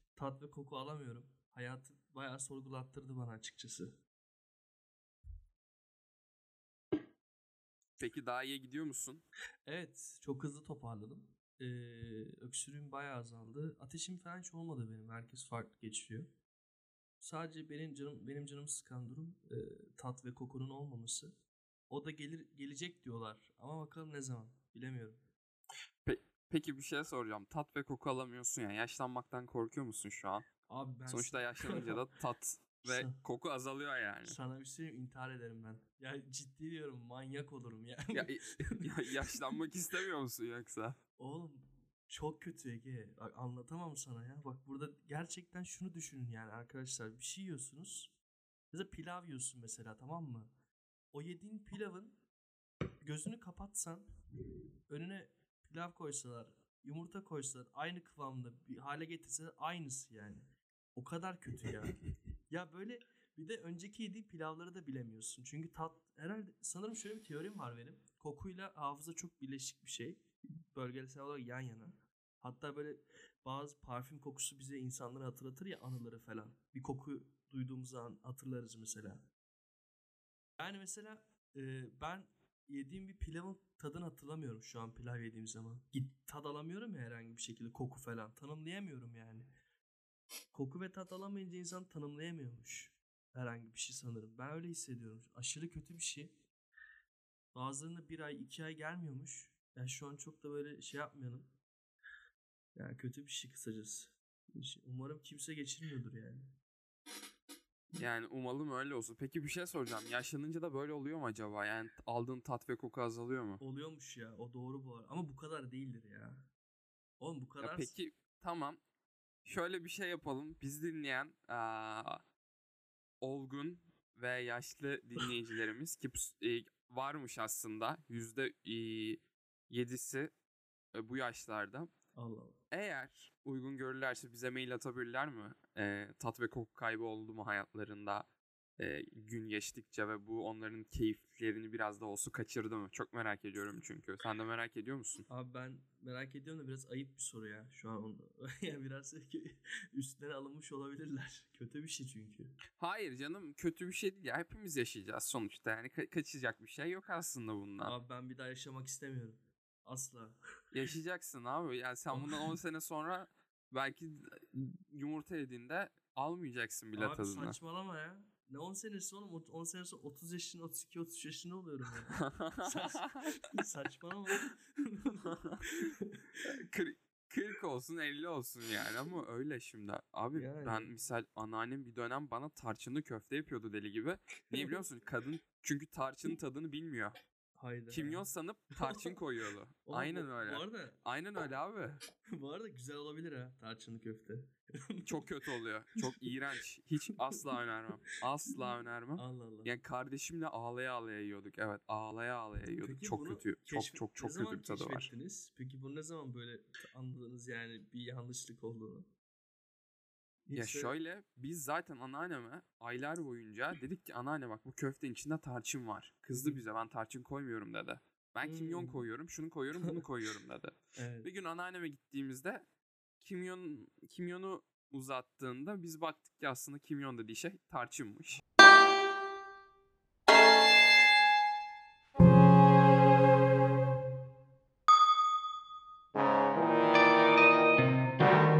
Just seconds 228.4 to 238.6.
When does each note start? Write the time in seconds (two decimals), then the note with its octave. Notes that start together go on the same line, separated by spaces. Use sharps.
228.59 G4
230.28 A3 C#4 D#4 G#5 A5 C7
232.20 C3 F3 C#4 G#4 C5
234.88 D#6
236.15 G#2 C#3
236.56 A#2 D#3 E3
236.95 D5
237.38 D#5
237.78 C3
238.20 D2 D#3 G3 F#4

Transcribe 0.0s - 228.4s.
Tat ve koku alamıyorum. Hayatı bayağı sorgulattırdı bana açıkçası. Peki daha iyi gidiyor musun? Evet çok hızlı toparladım. Ee, öksürüğüm bayağı azaldı. Ateşim falan hiç olmadı benim. Herkes farklı geçiriyor. Sadece benim canım benim canım sıkan durum e, tat ve kokunun olmaması. O da gelir gelecek diyorlar. Ama bakalım ne zaman bilemiyorum. Peki bir şey soracağım. Tat ve koku alamıyorsun ya. Yaşlanmaktan korkuyor musun şu an? Abi ben Sonuçta yaşlanınca da tat ve koku azalıyor yani. sana bir şey intihar ederim ben. Ya ciddi diyorum manyak olurum ya. Ya, ya yaşlanmak istemiyor musun yoksa? Oğlum çok kötü Ege. Bak, anlatamam sana ya. Bak burada gerçekten şunu düşünün yani arkadaşlar. Bir şey yiyorsunuz. Mesela pilav yiyorsun mesela tamam mı? O yediğin pilavın gözünü kapatsan önüne pilav koysalar, yumurta koysalar aynı kıvamda bir hale getirseler aynısı yani. O kadar kötü ya. ya böyle bir de önceki yediğin pilavları da bilemiyorsun. Çünkü tat herhalde sanırım şöyle bir teorim var benim. Kokuyla hafıza çok birleşik bir şey bölgesel olarak yan yana. Hatta böyle bazı parfüm kokusu bize insanları hatırlatır ya anıları falan. Bir koku duyduğumuz zaman hatırlarız mesela. Yani mesela e, ben yediğim bir pilavın tadını hatırlamıyorum şu an pilav yediğim zaman. Git tad alamıyorum ya herhangi bir şekilde koku falan. Tanımlayamıyorum yani. Koku ve tat alamayınca insan tanımlayamıyormuş. Herhangi bir şey sanırım. Ben öyle hissediyorum. Aşırı kötü bir şey. Bazılarında bir ay iki ay gelmiyormuş. Yani şu an çok da böyle şey yapmayalım. Yani kötü bir şey kısacası. Umarım kimse geçirmiyordur yani. Yani umalım öyle olsun. Peki bir şey soracağım. Yaşlanınca da böyle oluyor mu acaba? Yani aldığın tat ve koku azalıyor mu? Oluyormuş ya o doğru bu arada. Ama bu kadar değildir ya. Oğlum bu kadar... Ya peki tamam. Şöyle bir şey yapalım. Biz dinleyen aa, olgun ve yaşlı dinleyicilerimiz ki e, varmış aslında yüzde e, yedisi e, bu yaşlarda. Allah Allah. Eğer uygun görürlerse bize mail atabilirler mi? E, tat ve koku kaybı oldu mu hayatlarında e, gün geçtikçe ve bu onların keyiflerini biraz da olsa kaçırdı mı? Çok merak ediyorum çünkü. Sen de merak ediyor musun? Abi ben merak ediyorum da biraz ayıp bir soru ya şu an. onu- yani biraz üstüne alınmış olabilirler. Kötü bir şey çünkü. Hayır canım kötü bir şey değil ya. Hepimiz yaşayacağız sonuçta. Yani ka- kaçacak bir şey yok aslında bundan. Abi ben bir daha yaşamak istemiyorum. Asla. Yaşayacaksın abi. Yani sen bundan 10 sene sonra belki yumurta yediğinde almayacaksın bile Abi tadını. saçmalama ya. Ne 10 senesi oğlum? 10 senesi sonra 30 yaşında, 32, 33 yaşında oluyorum ya. Saç- saçmalama. 40, 40 olsun 50 olsun yani ama öyle şimdi. Abi Yani. ben misal anneannem bir dönem bana tarçınlı köfte yapıyordu deli gibi. Niye biliyor musun? Kadın çünkü tarçının tadını bilmiyor. Hayda. Kimyon sanıp tarçın koyuyordu. Oğlum, Aynen bu- öyle. Bu arada, Aynen öyle abi. bu arada güzel olabilir ha tarçınlı köfte. Çok kötü oluyor. Çok iğrenç. Hiç asla önermem. Asla önermem. Allah Allah. Yani kardeşimle ağlaya ağlaya yiyorduk. Evet ağlaya ağlaya yiyorduk. Peki çok kötü. Çok keşfe- çok çok ne kötü bir tadı var. Peki bunu ne zaman böyle anladınız yani bir yanlışlık olduğunu? Ya böyle- şöyle biz zaten anneanneme aylar boyunca dedik ki anneanne bak bu köftenin içinde tarçın var. Kızdı bize ben tarçın koymuyorum dedi. Ben kimyon Hmm. koyuyorum, şunu koyuyorum, bunu koyuyorum dedi. Evet. Bir gün anneanneme gittiğimizde kimyon kimyonu uzattığında biz baktık ki aslında kimyon dediği şey tarçınmış.